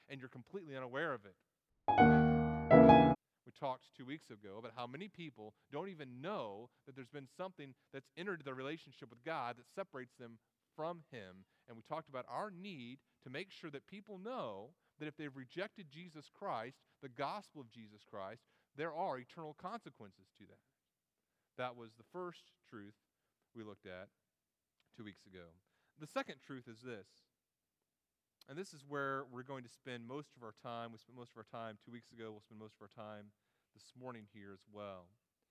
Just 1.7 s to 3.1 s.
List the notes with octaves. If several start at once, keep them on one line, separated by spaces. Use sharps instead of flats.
G#5
D#2 D#3 A#3 F#5
D#2 C#3 E3 A#3 E5
G#5